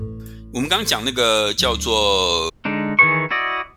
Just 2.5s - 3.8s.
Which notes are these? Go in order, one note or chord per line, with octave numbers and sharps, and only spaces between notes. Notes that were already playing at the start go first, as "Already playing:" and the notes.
D3 G#3 D4 D#4
D#3 E3 G#4 B4 C#6
E4 F#4 D5 D#5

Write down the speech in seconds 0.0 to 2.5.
我们刚刚讲那个叫做